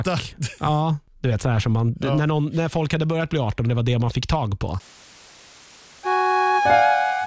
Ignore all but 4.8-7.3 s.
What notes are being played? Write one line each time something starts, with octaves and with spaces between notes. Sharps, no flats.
F#4 G#5
D5 F5 F#5